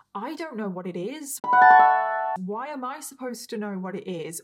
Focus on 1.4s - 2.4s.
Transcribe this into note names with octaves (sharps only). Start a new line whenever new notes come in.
B5
F#5
A5
C#6
E5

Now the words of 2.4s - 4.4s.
Why am I supposed to know what it is?